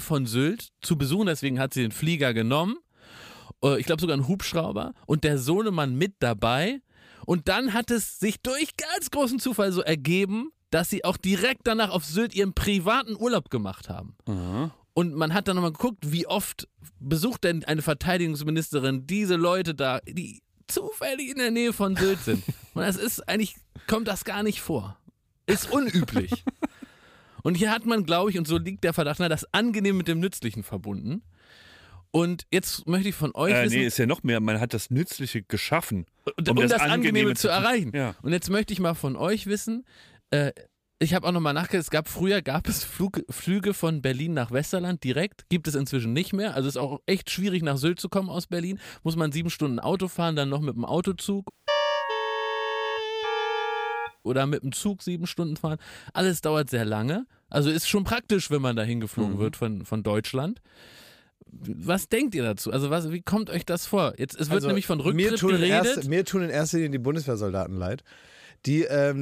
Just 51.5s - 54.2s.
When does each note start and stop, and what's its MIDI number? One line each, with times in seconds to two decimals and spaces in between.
51.68 52.96 73
51.68 51.99 74
51.68 52.96 82
52.09 53.93 69
53.23 54.06 70
53.23 54.06 80
53.23 54.06 86